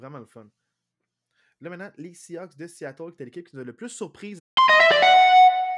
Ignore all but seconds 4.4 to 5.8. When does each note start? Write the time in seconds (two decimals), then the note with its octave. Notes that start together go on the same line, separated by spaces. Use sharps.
4.58 C6
4.69 D#5
4.80 E5
4.91 D5
5.02 F#5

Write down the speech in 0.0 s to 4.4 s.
vraiment le fun. Là maintenant, les Seahawks de Seattle, qui était l'équipe qui nous a le plus surprise